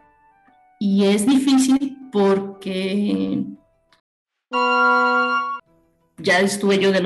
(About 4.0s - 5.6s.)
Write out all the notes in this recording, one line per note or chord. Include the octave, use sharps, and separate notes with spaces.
B3 B5 C#6 F6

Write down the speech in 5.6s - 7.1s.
ya estuve yo del